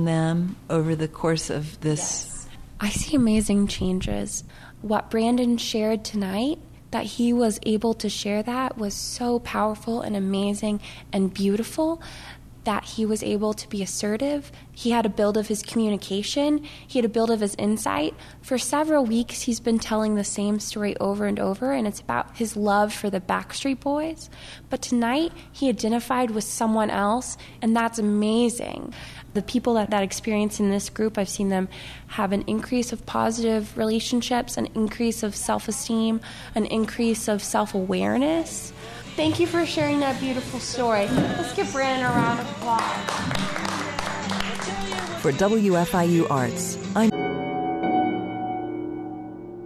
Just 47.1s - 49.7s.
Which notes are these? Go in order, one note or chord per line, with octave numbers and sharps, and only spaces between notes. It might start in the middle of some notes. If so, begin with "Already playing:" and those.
Already playing: F1 E2 C#3 F#5
B1 A#2 G3 F#5